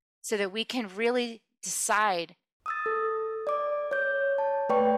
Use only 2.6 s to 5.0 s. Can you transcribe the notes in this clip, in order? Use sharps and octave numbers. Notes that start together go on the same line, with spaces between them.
D#6 E6 A6
A4
D5 D6
C#5 G6
A5
A3 B4 D5 G5 C#6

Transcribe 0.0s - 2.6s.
so that we can really decide